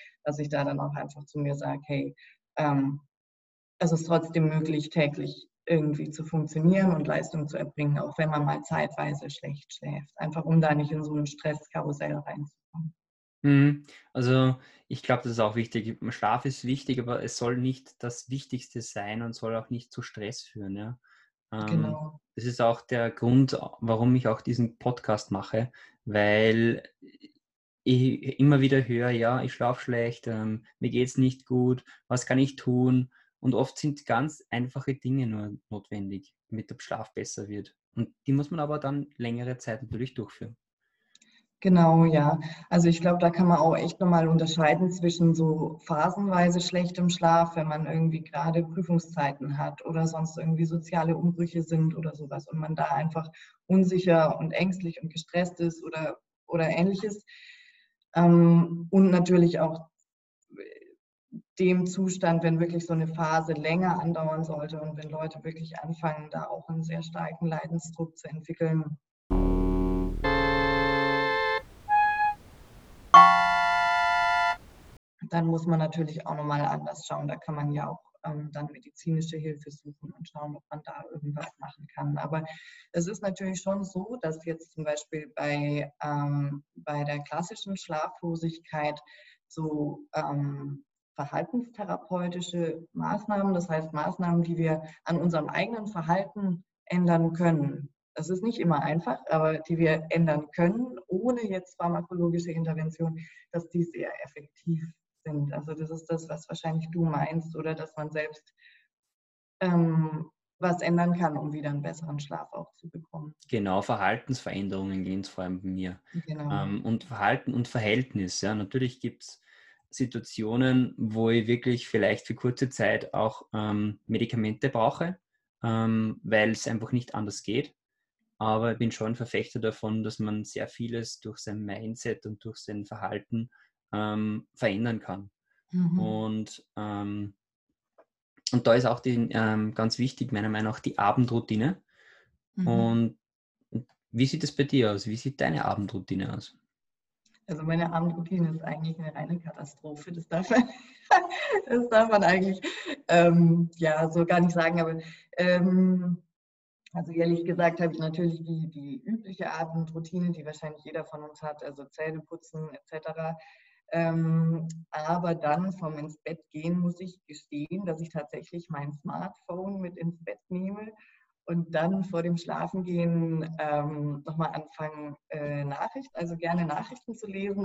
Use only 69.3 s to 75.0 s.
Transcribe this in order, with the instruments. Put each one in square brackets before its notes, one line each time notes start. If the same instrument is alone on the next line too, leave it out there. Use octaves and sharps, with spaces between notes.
[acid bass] D#1 [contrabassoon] F#2
[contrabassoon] C#3 [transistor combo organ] A4 C5
[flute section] G#5
[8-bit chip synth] F5 A5 B5 [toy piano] G5 C#6